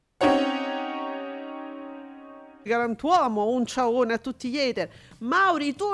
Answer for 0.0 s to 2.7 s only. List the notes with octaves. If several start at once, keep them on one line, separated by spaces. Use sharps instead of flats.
C4 C#4 D#4 G4 C#5 F#5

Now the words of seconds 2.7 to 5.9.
galantuomo. Un ciaone a tutti gli hater. Mauri, tu